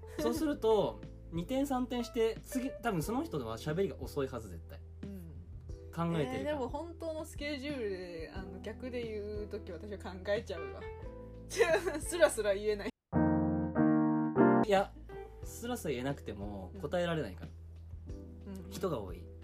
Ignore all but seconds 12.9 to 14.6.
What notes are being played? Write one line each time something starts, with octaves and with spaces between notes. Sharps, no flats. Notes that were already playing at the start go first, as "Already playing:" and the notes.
F2 D#3 A#3 D#4
D#3 A#3 D#4
C3 G3 A#3 D4 F4